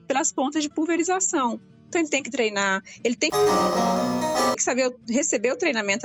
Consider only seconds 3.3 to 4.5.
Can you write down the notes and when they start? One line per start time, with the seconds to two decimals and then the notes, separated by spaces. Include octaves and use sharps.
3.32 D3 G#4 D#6
3.46 F2 F#3 G3 D4 D#4
3.73 D2 F#3 A#3
3.96 B2
4.22 D#4
4.35 C3 B3 C#4 E4 G4 A4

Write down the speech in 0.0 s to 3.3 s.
pelas pontas de pulverização. Então ele tem que treinar, ele tem